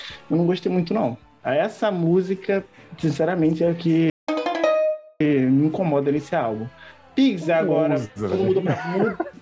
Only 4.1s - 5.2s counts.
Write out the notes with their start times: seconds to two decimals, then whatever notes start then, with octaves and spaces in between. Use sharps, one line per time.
4.28 D#4
4.37 B4
4.46 F4
4.55 E4
4.64 D#5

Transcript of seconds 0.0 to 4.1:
Eu não gostei muito, não. Essa música, sinceramente, é o que